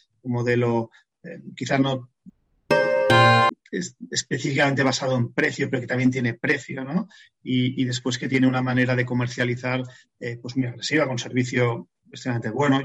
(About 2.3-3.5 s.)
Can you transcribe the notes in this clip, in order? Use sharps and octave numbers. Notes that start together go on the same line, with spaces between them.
G#4 C5 D5 A#5
A#2 F4 G5